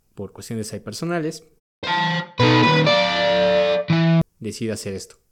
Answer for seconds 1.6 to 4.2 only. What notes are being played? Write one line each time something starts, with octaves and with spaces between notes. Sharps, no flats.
C5 A5
B2 D#4 A4 B4
A#2 D#3 B4
A4 D5 F5
E3 E4